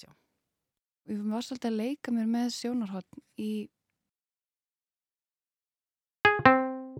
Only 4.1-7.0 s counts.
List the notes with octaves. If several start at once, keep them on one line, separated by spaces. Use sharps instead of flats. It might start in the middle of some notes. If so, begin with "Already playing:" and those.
G#4
C4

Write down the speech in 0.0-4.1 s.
Eirik Guðmundsson í Viðsjá Ég var svolítið að leika mér með sjónarhótt í,